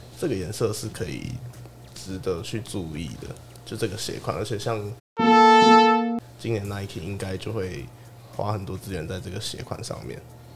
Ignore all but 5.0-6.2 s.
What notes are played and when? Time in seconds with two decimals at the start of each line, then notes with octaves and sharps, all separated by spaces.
5.19 A#3 A4
5.62 A#3